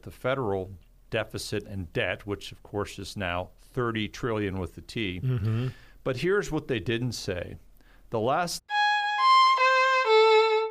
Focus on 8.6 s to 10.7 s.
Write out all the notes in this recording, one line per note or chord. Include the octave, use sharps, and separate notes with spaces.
G#5
C6
C5
A4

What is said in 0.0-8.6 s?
the federal deficit and debt, which of course is now 30 trillion with the T. Mm-hmm. But here's what they didn't say. The last